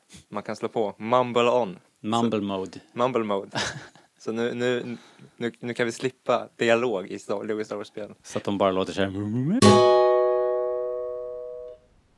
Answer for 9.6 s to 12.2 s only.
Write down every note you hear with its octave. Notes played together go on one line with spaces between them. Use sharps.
F#4 B4 D#5 G#5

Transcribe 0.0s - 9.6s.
man kan slå på mumble on, Mumble mode. mumble mode. Så nu, nu, nu, nu kan vi slippa dialog i Star, Lego Star Wars-spelen. Så att de bara låter så här.